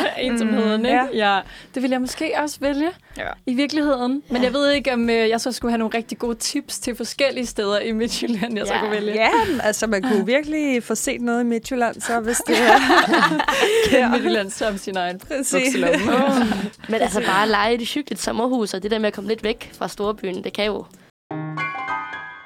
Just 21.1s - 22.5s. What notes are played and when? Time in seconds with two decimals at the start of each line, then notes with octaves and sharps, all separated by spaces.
21.31 D#3
21.57 C#6 F#6 G#6 C7 D7
21.75 G5 C6
21.88 A5 B5 D#6 G6
22.13 G#6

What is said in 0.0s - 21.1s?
ensomheden, ikke? ja. Ja. Det vil jeg måske også vælge Ja. i virkeligheden. Men jeg ved ikke, om øh, jeg så skulle have nogle rigtig gode tips til forskellige steder i Midtjylland, jeg så Ja. kunne vælge. Ja, altså man kunne virkelig få set noget i Midtjylland, så hvis det er... Ja. Midtjylland som sin egen. Men altså bare lege i et hyggeligt sommerhus, og det der med at komme lidt væk fra storbyen, det kan jo